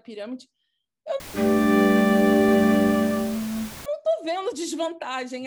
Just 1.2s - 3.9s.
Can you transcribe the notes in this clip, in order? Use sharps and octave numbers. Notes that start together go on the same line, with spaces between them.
G2 A3 G4 D5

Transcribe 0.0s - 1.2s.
pirâmide. Eu